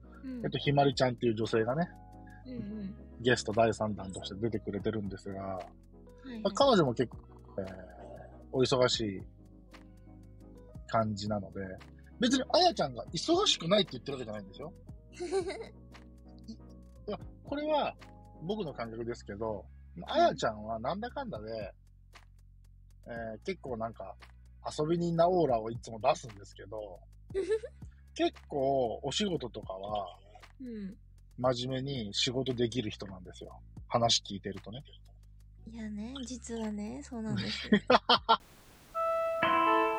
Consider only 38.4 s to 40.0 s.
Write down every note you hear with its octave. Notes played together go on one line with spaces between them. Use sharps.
E5
B3 E4 C6
A4